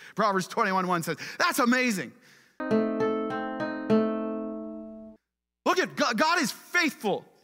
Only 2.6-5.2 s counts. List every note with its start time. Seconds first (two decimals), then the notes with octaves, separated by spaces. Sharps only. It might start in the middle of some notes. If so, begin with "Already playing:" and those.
Already playing: C4 D#4
2.71 A3
3.00 A4
3.30 C4
3.60 D#4
3.90 A3